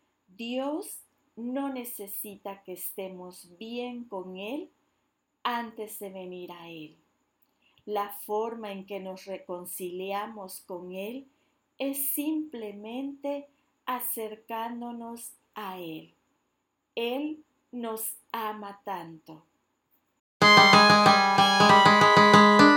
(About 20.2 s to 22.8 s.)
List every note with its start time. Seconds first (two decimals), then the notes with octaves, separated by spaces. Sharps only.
20.42 G#3 C6
20.57 G3
20.73 G#3 G#5
20.90 G#3
21.06 G3 G#5
21.37 G3 G#5
21.60 G#3
21.69 G3 B5
21.85 G#3
22.01 G#3
22.17 G#3
22.33 G#3
22.59 D4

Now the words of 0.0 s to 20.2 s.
Dios no necesita que estemos bien con Él antes de venir a Él. La forma en que nos reconciliamos con Él es simplemente acercándonos a Él. Él nos ama tanto.